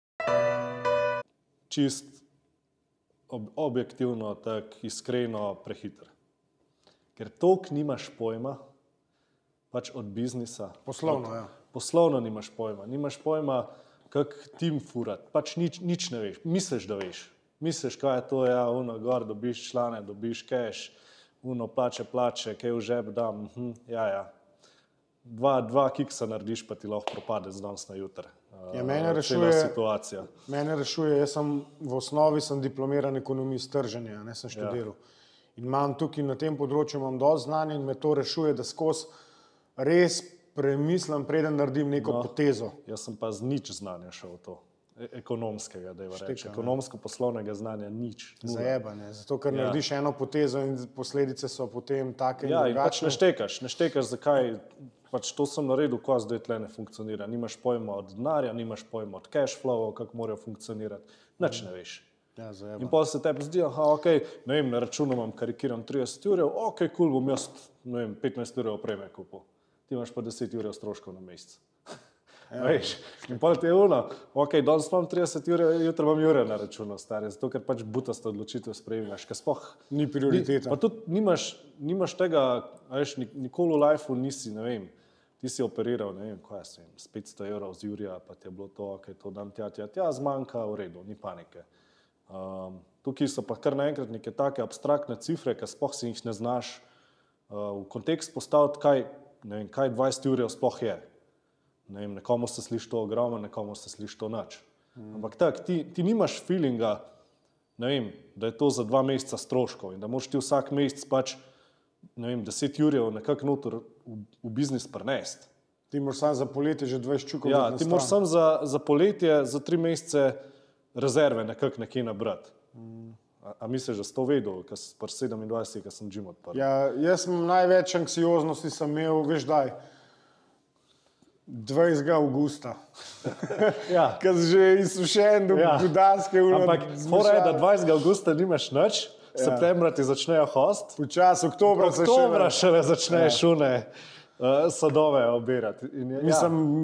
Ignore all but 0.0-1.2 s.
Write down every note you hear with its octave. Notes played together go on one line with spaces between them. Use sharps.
E5
B2 B4 D5
B4 D5